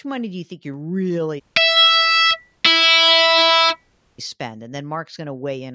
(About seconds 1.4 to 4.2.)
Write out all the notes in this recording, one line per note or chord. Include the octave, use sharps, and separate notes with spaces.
E5
E4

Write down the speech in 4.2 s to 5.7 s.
spend? And then Mark's going to weigh in